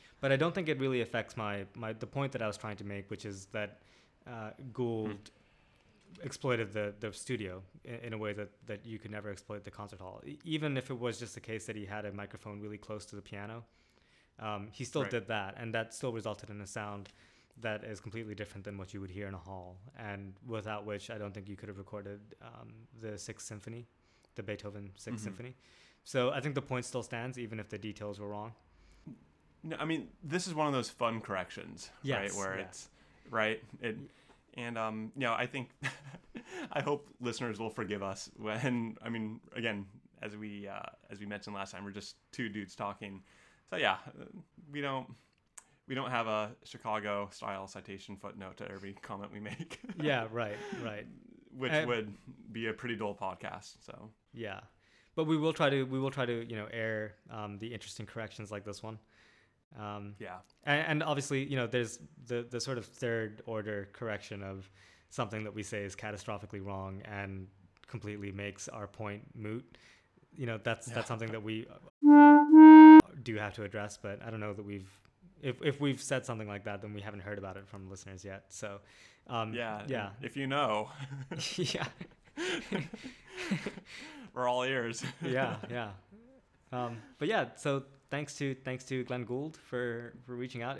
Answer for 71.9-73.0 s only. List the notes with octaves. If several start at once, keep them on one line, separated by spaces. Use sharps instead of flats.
D4
D#4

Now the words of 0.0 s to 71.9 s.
but I don't think it really affects my, my the point that I was trying to make, which is that uh, Gould exploited the, the studio in, in a way that, that you could never exploit the concert hall. Even if it was just the case that he had a microphone really close to the piano, um, he still Right. did that, and that still resulted in a sound that is completely different than what you would hear in a hall, and without which I don't think you could have recorded um, the Sixth Symphony, the Beethoven 6th Mhm. Symphony. So I think the point still stands, even if the details were wrong. No, I mean this is one of those fun corrections, Yes, right? Where yeah. it's right. It and um, you know, I think I hope listeners will forgive us when I mean, again, as we uh, as we mentioned last time, we're just two dudes talking. So yeah, uh, we don't we don't have a Chicago style citation footnote to every comment we make, yeah, right, right. which Um, would be a pretty dull podcast. So Yeah, but we will try to we will try to you know air um, the interesting corrections like this one. Um, yeah, and, and obviously, you know, there's the the sort of third order correction of something that we say is catastrophically wrong and completely makes our point moot. You know, that's Yeah. that's something that we